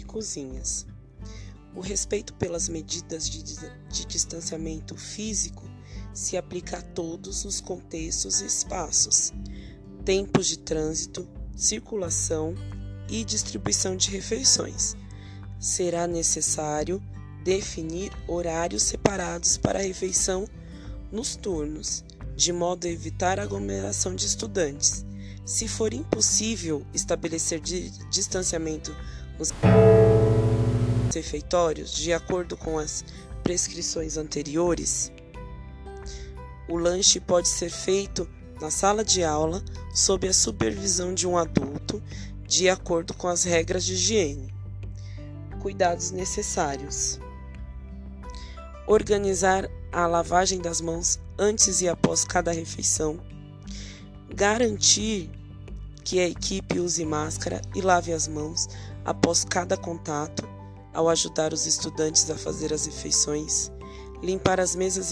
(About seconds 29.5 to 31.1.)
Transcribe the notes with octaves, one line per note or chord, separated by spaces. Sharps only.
B1 A2 G3 G#4 E7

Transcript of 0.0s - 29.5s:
cozinhas. O respeito pelas medidas de, de distanciamento físico se aplica a todos os contextos e espaços, tempos de trânsito, circulação e distribuição de refeições. Será necessário definir horários separados para a refeição nos turnos, de modo a evitar aglomeração de estudantes. Se for impossível estabelecer distanciamento nos